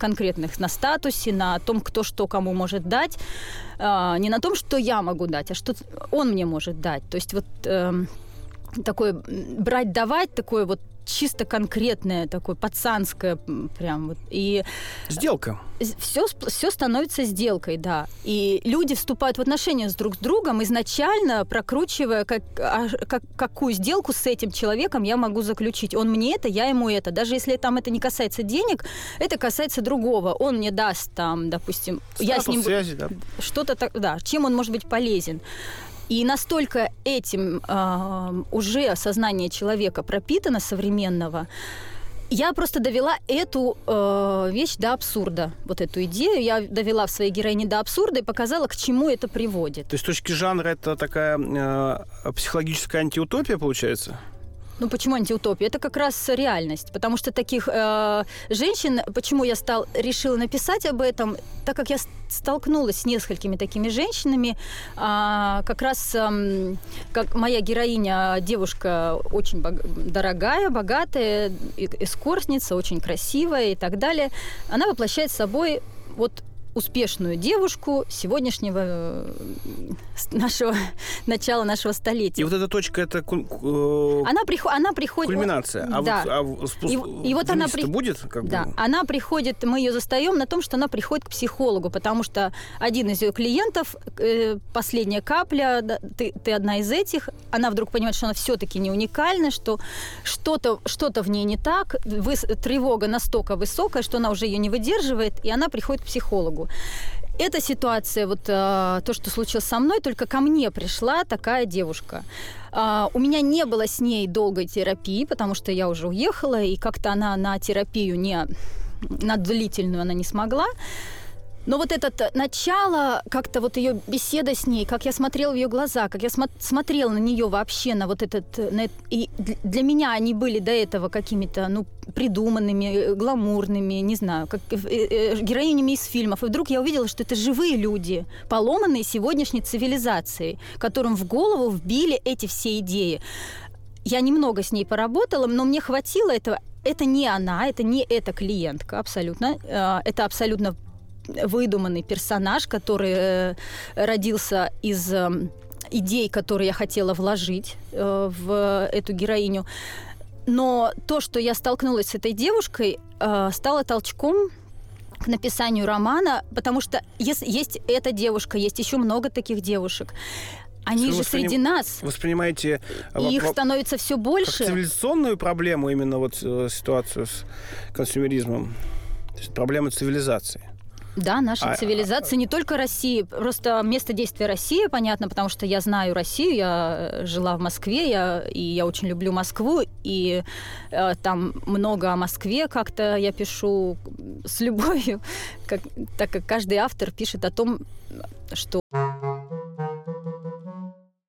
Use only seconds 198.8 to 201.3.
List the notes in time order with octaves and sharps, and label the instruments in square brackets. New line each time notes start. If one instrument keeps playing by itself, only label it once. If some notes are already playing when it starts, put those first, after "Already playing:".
[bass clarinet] C#3
C#3
E3
D#3
E3
E3
E3
F#3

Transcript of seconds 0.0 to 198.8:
конкретных, на статусе, на том, кто что кому может дать, э, не на том, что я могу дать, а что он мне может дать. То есть вот э, такое брать давать такое вот чисто конкретное, такое пацанское прям вот. И Сделка. Все, все становится сделкой, да. И люди вступают в отношения с друг с другом, изначально прокручивая, как, а, как, какую сделку с этим человеком я могу заключить. Он мне это, я ему это. Даже если там это не касается денег, это касается другого. Он мне даст там, допустим, Статус я с ним... Связи, да. Что-то так, да, чем он может быть полезен. И настолько этим э, уже сознание человека пропитано современного, я просто довела эту э, вещь до абсурда, вот эту идею. Я довела в своей героине до абсурда и показала, к чему это приводит. То есть с точки жанра это такая э, психологическая антиутопия, получается? Ну, почему антиутопия? Это как раз реальность. Потому что таких э, женщин, почему я стал, решила написать об этом, так как я столкнулась с несколькими такими женщинами, э, как раз э, как моя героиня, девушка очень бог, дорогая, богатая, эскортница, очень красивая и так далее, она воплощает собой вот успешную девушку сегодняшнего э, нашего начала нашего столетия. И вот эта точка это э, она, приход, она приходит кульминация. А да. вот, а спуск, и, и вот она при... будет как да. бы? Она приходит, мы ее застаем на том, что она приходит к психологу, потому что один из ее клиентов, э, последняя капля, ты, ты одна из этих, она вдруг понимает, что она все-таки не уникальна, что что-то что в ней не так, вы, тревога настолько высокая, что она уже ее не выдерживает, и она приходит к психологу психологу. Эта ситуация, вот э, то, что случилось со мной, только ко мне пришла такая девушка. Э, у меня не было с ней долгой терапии, потому что я уже уехала, и как-то она на терапию не на длительную она не смогла. Но вот это э, начало, как-то вот ее беседа с ней, как я смотрела в ее глаза, как я смо- смотрела на нее вообще, на вот этот... Э, на, и для меня они были до этого какими-то, ну, придуманными, э, гламурными, не знаю, как героинями из фильмов. И вдруг я увидела, что это живые люди, поломанные сегодняшней цивилизацией, которым в голову вбили эти все идеи. Я немного с ней поработала, но мне хватило этого. Это не она, это не эта клиентка абсолютно. Это абсолютно выдуманный персонаж, который э, родился из э, идей, которые я хотела вложить э, в эту героиню. Но то, что я столкнулась с этой девушкой, стало толчком к написанию романа, потому что есть, есть эта девушка, есть еще много таких девушек. Они же восприним- среди нас. Воспринимаете их становится все как больше. цивилизационную проблему именно вот ситуацию с консюмеризмом? То есть проблема цивилизации. Да, наша А- цивилизация не только России, просто место действия России, понятно, потому что я знаю Россию, я э, жила в Москве, я, и я очень люблю Москву, и э, там много о Москве как-то я пишу с любовью, как, так как каждый автор пишет о том, что